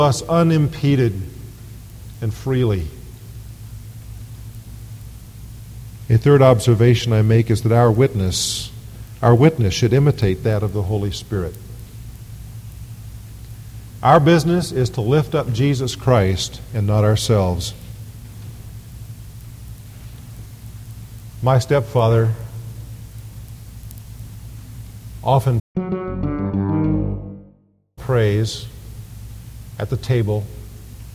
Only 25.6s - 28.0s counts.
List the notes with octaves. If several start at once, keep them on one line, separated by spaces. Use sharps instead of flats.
F#3
F#3
F#1
D3
G2
G2
D#3
G1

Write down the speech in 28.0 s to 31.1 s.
prays at the table